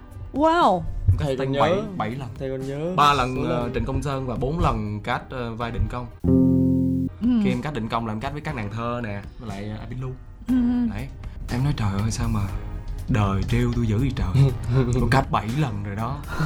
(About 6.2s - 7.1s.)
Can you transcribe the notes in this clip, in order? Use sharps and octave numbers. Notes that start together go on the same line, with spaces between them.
F2 C3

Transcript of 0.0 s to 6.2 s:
Wow. Thầy còn nhớ. bảy bảy lần. Thầy còn nhớ. Ba lần ờ, Trịnh Công Sơn và bốn lần cast ờ, vai Định Công.